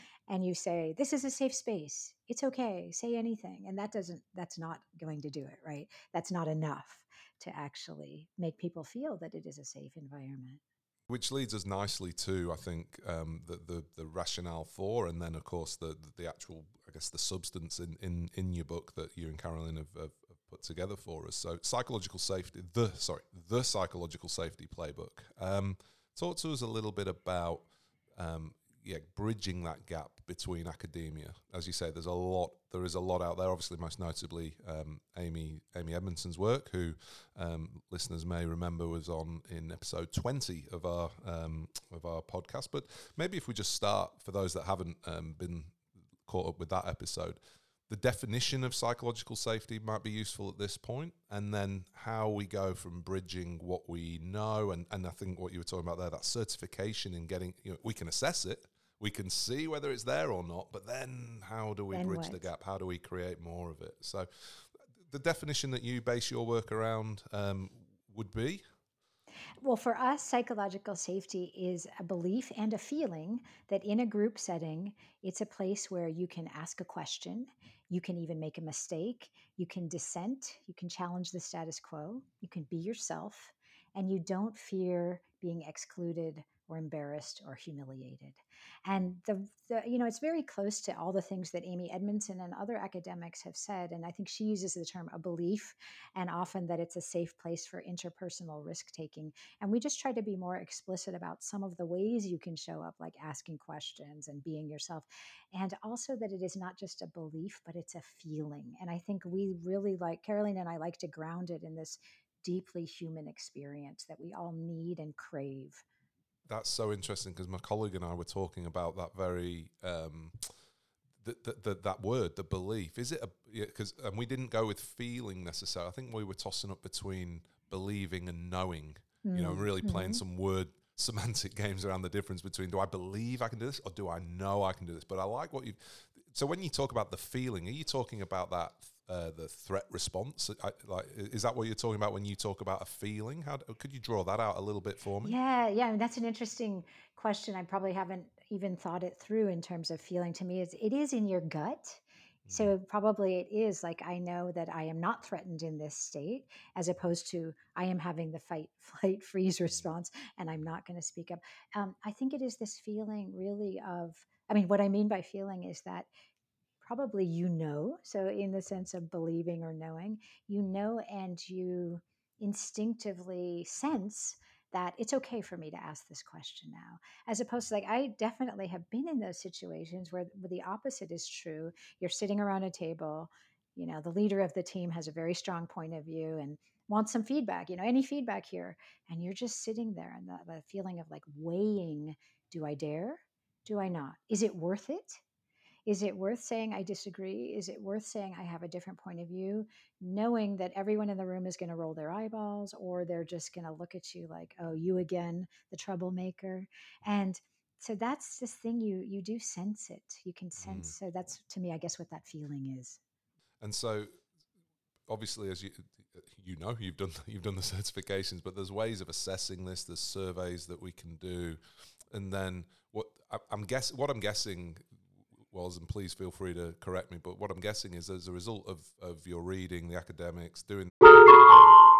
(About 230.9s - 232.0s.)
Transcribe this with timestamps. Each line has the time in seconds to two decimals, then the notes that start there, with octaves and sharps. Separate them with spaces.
231.01 F#4 G#4 A4 A#5 D#6 F6
231.26 B5 C#6 C7
231.49 A5 A#5 C6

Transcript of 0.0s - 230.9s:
and you say, This is a safe space. It's okay. Say anything. And that doesn't, that's not going to do it, right? That's not enough to actually make people feel that it is a safe environment. Which leads us nicely to, I think, um, the, the, the rationale for, and then of course the the actual, I guess, the substance in in, in your book that you and Karolin have, have, have put together for us. So, psychological safety, the sorry, the psychological safety playbook. Um, Talk to us a little bit about um, yeah, bridging that gap between academia. As you say, there's a lot. There is a lot out there. Obviously, most notably, um, Amy Amy Edmondson's work, who um, listeners may remember was on in episode 20 of our um, of our podcast. But maybe if we just start for those that haven't um, been caught up with that episode, the definition of psychological safety might be useful at this point, and then how we go from bridging what we know and, and I think what you were talking about there, that certification and getting, you know, we can assess it, we can see whether it's there or not, but then how do we then bridge what? the gap? How do we create more of it? So, the definition that you base your work around um, would be well, for us, psychological safety is a belief and a feeling that in a group setting, it's a place where you can ask a question, you can even make a mistake, you can dissent, you can challenge the status quo, you can be yourself, and you don't fear being excluded or embarrassed or humiliated. And the, the, you know, it's very close to all the things that Amy Edmondson and other academics have said. And I think she uses the term a belief and often that it's a safe place for interpersonal risk taking. And we just try to be more explicit about some of the ways you can show up, like asking questions and being yourself. And also that it is not just a belief, but it's a feeling. And I think we really like, Karolin and I like to ground it in this deeply human experience that we all need and crave that's so interesting because my colleague and I were talking about that very um, the, the, the, that word, the belief. Is it a because and we didn't go with feeling necessarily. I think we were tossing up between believing and knowing. Mm. You know, really playing mm-hmm. some word semantic games around the difference between do I believe I can do this or do I know I can do this. But I like what you. So when you talk about the feeling, are you talking about that uh, the threat response. I, like, is that what you're talking about when you talk about a feeling? How could you draw that out a little bit for me? Yeah, yeah, that's an interesting question. I probably haven't even thought it through in terms of feeling. To me, is it is in your gut. So mm-hmm. probably it is like I know that I am not threatened in this state, as opposed to I am having the fight, flight, freeze mm-hmm. response, and I'm not going to speak up. Um, I think it is this feeling really of. I mean, what I mean by feeling is that probably you know. So, in the sense of believing or knowing, you know, and you instinctively sense that it's okay for me to ask this question now as opposed to like i definitely have been in those situations where, the opposite is true. You're sitting around a table you know the leader of the team has a very strong point of view and wants some feedback you know any feedback here and you're just sitting there and the, the feeling of like weighing do i dare? Do i not? Is it worth it is it worth saying I disagree? Is it worth saying I have a different point of view, knowing that everyone in the room is going to roll their eyeballs or they're just going to look at you like, oh, you again, the troublemaker? And so that's this thing you you do sense it. You can sense. Mm. So that's to me, I guess, what that feeling is. And so obviously as you you know you've done you've done the certifications but there's ways of assessing this there's surveys that we can do and then what I, am guess what i'm guessing was, and please feel free to correct me. But what I'm guessing is, as a result of of your reading, the academics, doing